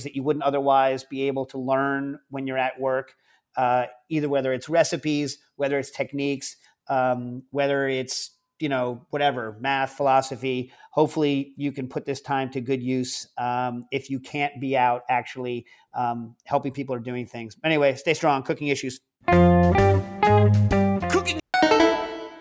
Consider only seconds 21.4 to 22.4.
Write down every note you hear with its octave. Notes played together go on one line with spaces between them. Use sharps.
F#5
D#4
A4
E4